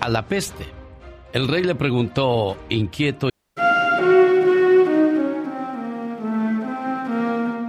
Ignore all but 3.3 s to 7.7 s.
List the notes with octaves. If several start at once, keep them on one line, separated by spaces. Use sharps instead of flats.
F5
F#4
F#4
D#4
C#4
C4
A#3
A3
C4
A#3